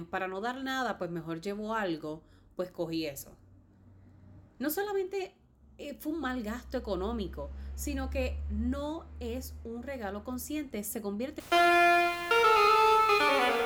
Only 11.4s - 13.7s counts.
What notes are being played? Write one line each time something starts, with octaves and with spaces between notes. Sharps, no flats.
F4
A#4
A4
G#4
A4
G#4
D4
C#4
B3
A#3